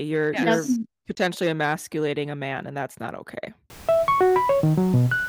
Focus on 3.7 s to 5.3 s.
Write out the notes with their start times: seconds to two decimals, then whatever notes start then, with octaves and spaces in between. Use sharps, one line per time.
3.89 E5
4.08 C#6
4.21 F#4
4.36 B5
4.49 C#5
4.63 D#3
4.77 F#3
4.94 B2
5.11 F#6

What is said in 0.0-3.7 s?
You're Yes. you're potentially emasculating a man, and that's not okay.